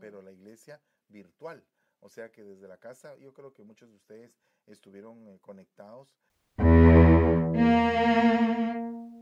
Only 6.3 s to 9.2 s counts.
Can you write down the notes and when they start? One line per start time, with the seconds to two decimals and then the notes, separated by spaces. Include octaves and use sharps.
6.58 E2
7.57 A#3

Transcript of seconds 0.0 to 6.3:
pero la iglesia virtual. O sea que desde la casa yo creo que muchos de ustedes estuvieron eh, conectados